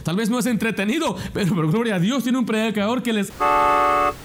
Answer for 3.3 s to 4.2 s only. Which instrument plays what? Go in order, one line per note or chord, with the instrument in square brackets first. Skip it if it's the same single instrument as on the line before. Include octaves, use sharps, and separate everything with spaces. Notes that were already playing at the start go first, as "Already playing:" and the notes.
[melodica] D4 F#4 G#4 A4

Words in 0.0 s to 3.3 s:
tal vez no es entretenido, pero por gloria a Dios tiene un predicador que les